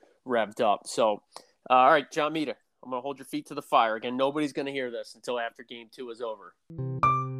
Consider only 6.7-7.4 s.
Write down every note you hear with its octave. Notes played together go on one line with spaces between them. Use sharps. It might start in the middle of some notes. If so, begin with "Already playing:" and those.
Already playing: E3
C3
C3 D6